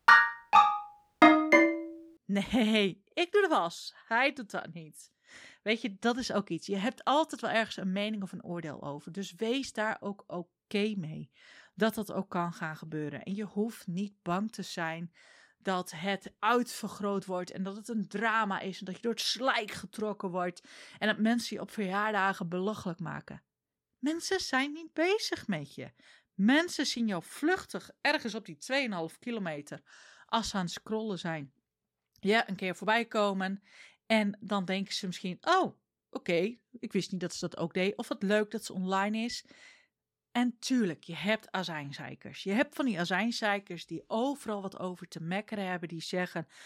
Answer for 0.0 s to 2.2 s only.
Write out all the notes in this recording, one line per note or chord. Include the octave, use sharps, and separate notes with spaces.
A#5 D6 F6 F#6 G#6 A#6
G#5 A5 D6 D#6
D#4 D#5 F5 D#6
E4 D5 C7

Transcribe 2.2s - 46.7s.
Nee, ik doe de was. Hij doet dat niet. Weet je, dat is ook iets. Je hebt altijd wel ergens een mening of een oordeel over. Dus wees daar ook oké mee. Dat dat ook kan gaan gebeuren. En je hoeft niet bang te zijn dat het uitvergroot wordt en dat het een drama is en dat je door het slijk getrokken wordt en dat mensen je op verjaardagen belachelijk maken. Mensen zijn niet bezig met je. Mensen zien jou vluchtig ergens op die 2,5 kilometer als ze aan het scrollen zijn. Ja, een keer voorbij komen en dan denken ze misschien: Oh, oké, ik wist niet dat ze dat ook deed. Of wat leuk dat ze online is. En tuurlijk, je hebt azijnzeikers. Je hebt van die azijnzeikers die overal wat over te mekkeren hebben. Die zeggen,